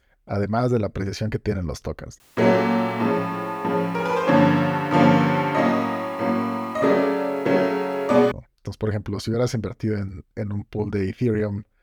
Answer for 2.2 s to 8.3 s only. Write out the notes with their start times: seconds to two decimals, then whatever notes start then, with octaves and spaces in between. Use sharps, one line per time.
2.37 A#2 F#3 A3 C#4
3.00 A2 F3 G#3 C#4
3.64 A2 F3 G#3 C#4
3.95 A#4
4.05 B4
4.16 C5
4.27 G2 D3 F3 A#3 C#4 C#5
4.91 G2 D3 F3 A#3 C#4
5.55 A2 F#3 A#3 C#4 D#5
6.19 A2 F#3 A#3 C#4
6.75 D#5
6.82 C#3 F#3 A3 C#4 D5
7.45 C#3 F#3 A3 C#4
8.09 B2 G#3 B3 D5